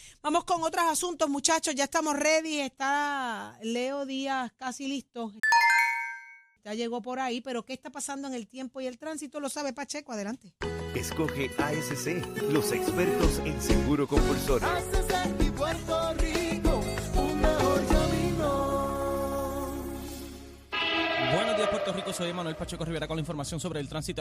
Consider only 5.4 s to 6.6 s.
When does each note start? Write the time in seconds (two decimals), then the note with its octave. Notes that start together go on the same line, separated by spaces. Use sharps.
5.43 A6
5.52 A#5
5.61 C7
5.70 G6
5.79 C#7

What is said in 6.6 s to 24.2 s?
Ya llegó por ahí. Pero ¿qué está pasando en el tiempo y el tránsito? Lo sabe Pacheco. Adelante. Escoge ASC, los expertos en seguro compulsorio. Puerto Rico Puerto Rico. Soy Manuel Pacheco Rivera con la información sobre el tránsito.